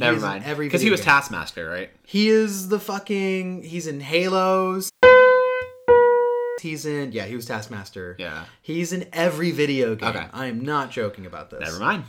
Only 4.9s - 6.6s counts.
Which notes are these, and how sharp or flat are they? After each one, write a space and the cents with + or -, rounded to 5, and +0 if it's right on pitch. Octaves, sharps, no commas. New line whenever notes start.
B4 +45
B4 -40